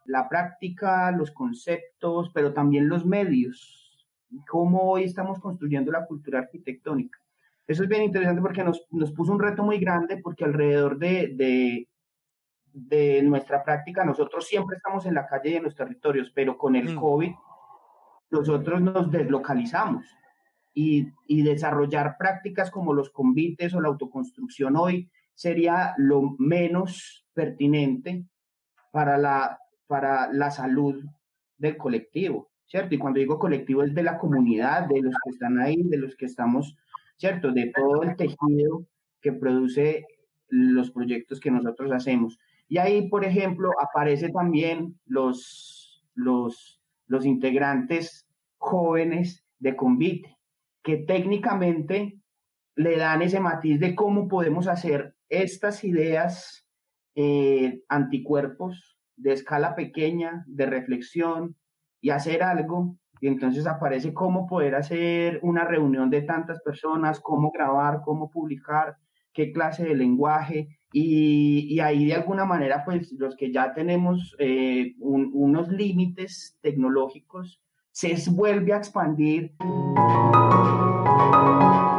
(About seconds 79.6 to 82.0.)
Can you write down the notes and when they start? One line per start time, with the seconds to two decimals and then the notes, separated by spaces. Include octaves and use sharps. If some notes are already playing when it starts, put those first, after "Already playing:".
Already playing: F3 F#3 A#5
79.69 C#3
79.96 A#2 G#5 B5
80.15 A#5 C#6
80.24 A#2
80.33 B5 D#6
80.51 F#3 A#5 C#6
80.79 F#3
81.06 C#3 G#5 B5
81.19 A#5 C#6
81.33 C#3 B5 D#6
81.46 A#5 C#6
81.60 F#3 G#5 B5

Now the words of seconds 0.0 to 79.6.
la práctica, los conceptos, pero también los medios, cómo hoy estamos construyendo la cultura arquitectónica. Eso es bien interesante porque nos, nos puso un reto muy grande porque alrededor de, de, de nuestra práctica, nosotros siempre estamos en la calle y en los territorios, pero con el mm. COVID nosotros nos deslocalizamos y, desarrollar prácticas como los convites o la autoconstrucción hoy sería lo menos pertinente para la, para la salud del colectivo, ¿cierto? Y cuando digo colectivo es de la comunidad, de los que están ahí, de los que estamos, ¿cierto? De todo el tejido que produce los proyectos que nosotros hacemos. Y ahí, por ejemplo, aparece también los, los, los integrantes jóvenes de Convite, que técnicamente le dan ese matiz de cómo podemos hacer estas ideas eh, anticuerpos de escala pequeña, de reflexión y hacer algo. Y entonces aparece cómo poder hacer una reunión de tantas personas, cómo grabar, cómo publicar, qué clase de lenguaje, y, ahí de alguna manera, pues los que ya tenemos eh, unos límites tecnológicos, se vuelve a expandir